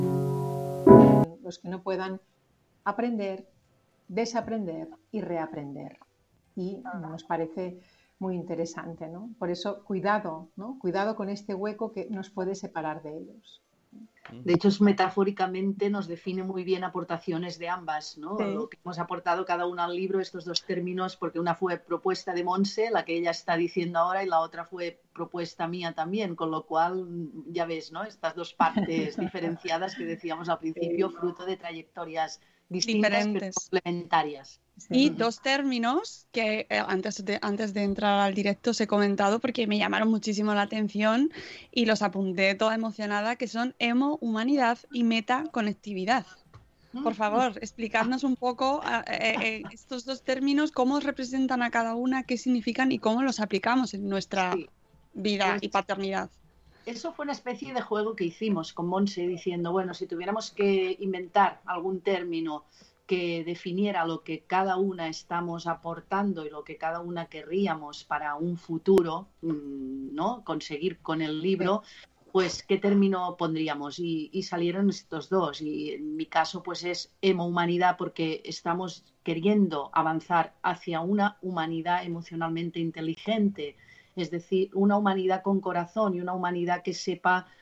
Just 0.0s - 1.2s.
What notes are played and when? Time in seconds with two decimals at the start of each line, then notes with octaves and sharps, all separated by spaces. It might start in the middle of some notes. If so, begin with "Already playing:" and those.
Already playing: C#3 F#3
0.87 C#3 G#3 B3 E4